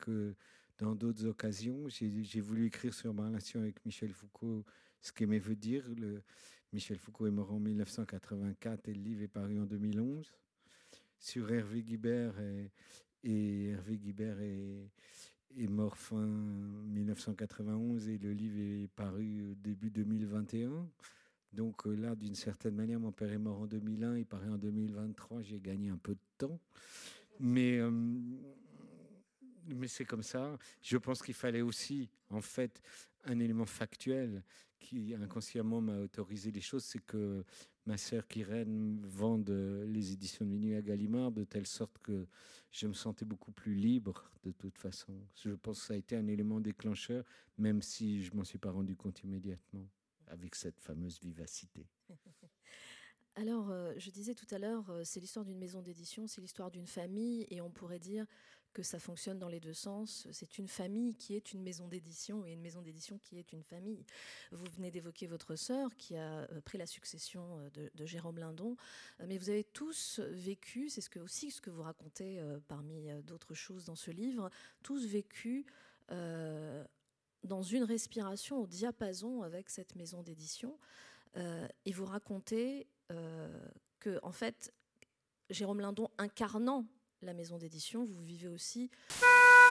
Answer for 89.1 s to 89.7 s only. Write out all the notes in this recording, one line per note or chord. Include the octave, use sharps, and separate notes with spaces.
B4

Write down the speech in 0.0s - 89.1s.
que dans d'autres occasions. J'ai voulu écrire sur ma relation avec Michel Foucault, ce qu'aimait veut dire. Michel Foucault est mort en 1984 et le livre est paru en 2011. Sur Hervé Guibert, et, et Hervé Guibert est, est mort fin 1991 et le livre est paru début 2021. Donc euh, là, d'une certaine manière, mon père est mort en 2001, il paraît en 2023, j'ai gagné un peu de temps. Mais, euh, mais c'est comme ça. Je pense qu'il fallait aussi, en fait, un élément factuel qui inconsciemment m'a autorisé les choses, c'est que ma sœur Kyrène vend les éditions de Minuit à Gallimard de telle sorte que je me sentais beaucoup plus libre de toute façon. Je pense que ça a été un élément déclencheur, même si je m'en suis pas rendu compte immédiatement avec cette fameuse vivacité. Alors, euh, je disais tout à l'heure, euh, c'est l'histoire d'une maison d'édition, c'est l'histoire d'une famille, et on pourrait dire que ça fonctionne dans les deux sens. C'est une famille qui est une maison d'édition et une maison d'édition qui est une famille. Vous venez d'évoquer votre sœur qui a euh, pris la succession de, Jérôme Lindon, mais vous avez tous vécu, c'est ce que, aussi ce que vous racontez parmi d'autres choses dans ce livre, tous vécu dans une respiration au diapason avec cette maison d'édition. Et vous racontez que, en fait, Jérôme Lindon incarnant la maison d'édition, vous vivez aussi